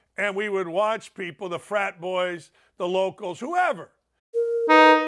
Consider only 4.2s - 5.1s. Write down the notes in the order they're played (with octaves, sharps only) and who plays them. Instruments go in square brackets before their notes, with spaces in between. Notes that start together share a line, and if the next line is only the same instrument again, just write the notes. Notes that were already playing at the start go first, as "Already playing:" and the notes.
[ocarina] A#4
[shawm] D#4 [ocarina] B4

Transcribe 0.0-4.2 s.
and we would watch people, the frat boys, the locals, whoever